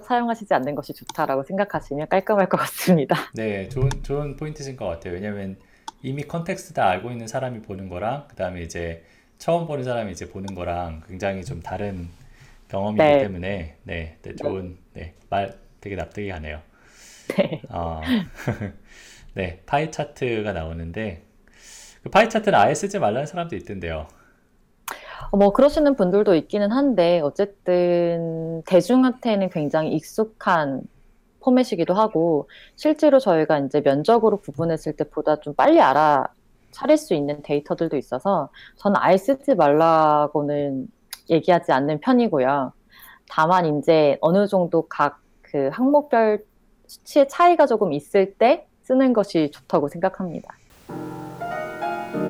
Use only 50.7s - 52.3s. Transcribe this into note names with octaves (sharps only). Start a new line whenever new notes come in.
F1 F2 D#3
F5
D#5 F#5
F5 G#5
D3 F#3 A#3 D#4